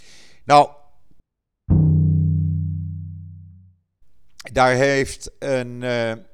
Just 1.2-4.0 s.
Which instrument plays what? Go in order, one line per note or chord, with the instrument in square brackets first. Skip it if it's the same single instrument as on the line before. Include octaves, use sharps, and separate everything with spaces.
[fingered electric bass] F#2 D#3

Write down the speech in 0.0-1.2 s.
Nou,